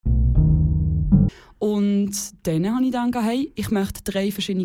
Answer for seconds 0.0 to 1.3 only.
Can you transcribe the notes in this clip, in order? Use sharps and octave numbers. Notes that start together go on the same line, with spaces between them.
B1 A2
F#1 D2 D#3
G#2 D3 F#3 G3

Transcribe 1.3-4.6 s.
Und dann habe ich gesagt, hey, ich möchte drei verschiedene